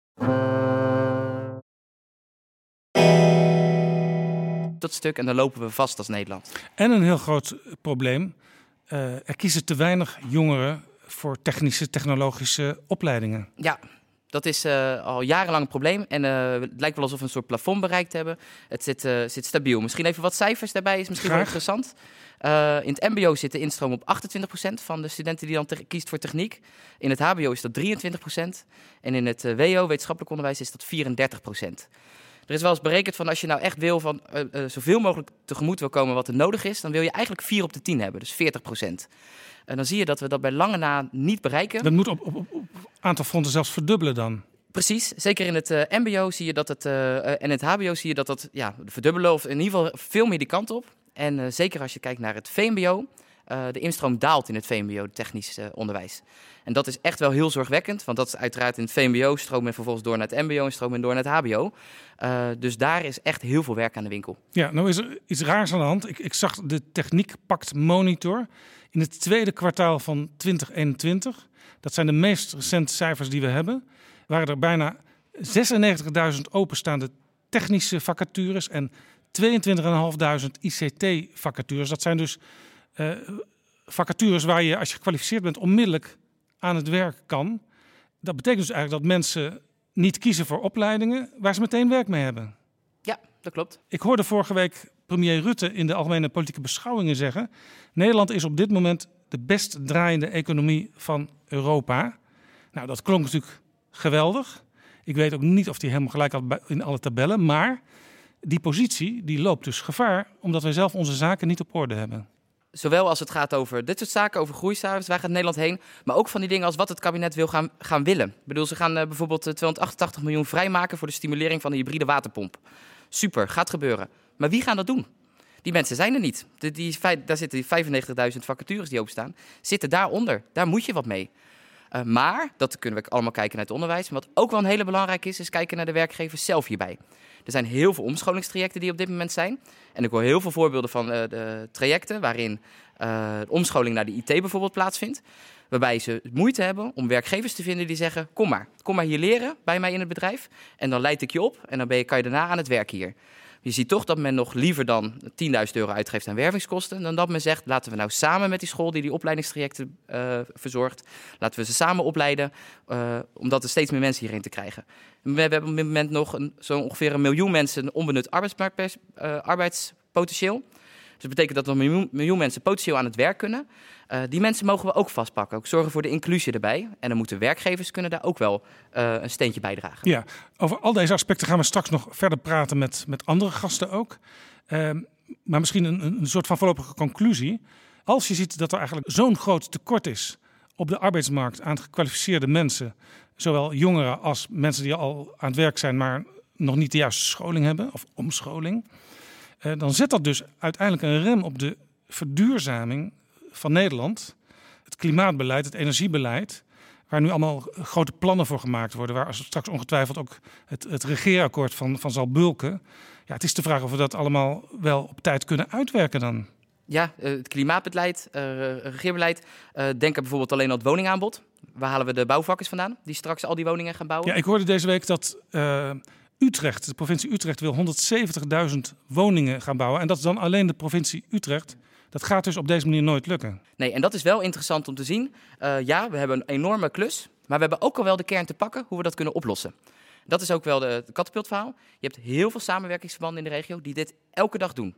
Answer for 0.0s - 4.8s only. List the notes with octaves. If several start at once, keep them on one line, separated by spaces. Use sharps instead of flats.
A2 C3
B2 E3 G3 B3 D#4 G#4